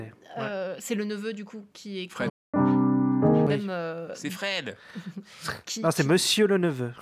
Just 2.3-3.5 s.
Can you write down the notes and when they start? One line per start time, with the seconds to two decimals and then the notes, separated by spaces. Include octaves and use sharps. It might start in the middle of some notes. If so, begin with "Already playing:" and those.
2.54 C3 G3 D4
3.22 D#3 A#3 D#4 G#4